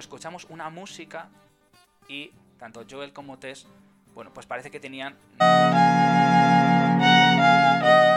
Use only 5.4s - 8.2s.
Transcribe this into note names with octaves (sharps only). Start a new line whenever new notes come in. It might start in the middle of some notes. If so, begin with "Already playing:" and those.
Already playing: C#3 F3 A#3 D#5 F#5
F5 G#5
F#5 A#5
F5 G#5
D#5 F#5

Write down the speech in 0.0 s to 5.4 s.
Escuchamos una música y tanto Joel como Tess, bueno, pues parece que tenían